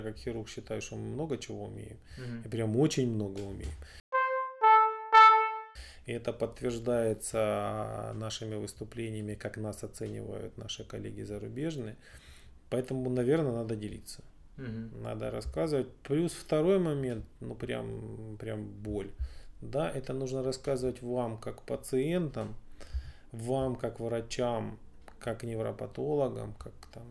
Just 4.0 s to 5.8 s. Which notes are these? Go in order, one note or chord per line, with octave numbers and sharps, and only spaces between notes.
C5
A4
A4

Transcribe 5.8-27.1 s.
И это подтверждается нашими выступлениями, как нас оценивают наши коллеги зарубежные. Поэтому, наверное, надо делиться. Угу. Надо рассказывать. Плюс второй момент, ну прям, прям боль. Да, это нужно рассказывать вам как пациентам, вам как врачам, как невропатологам, как там,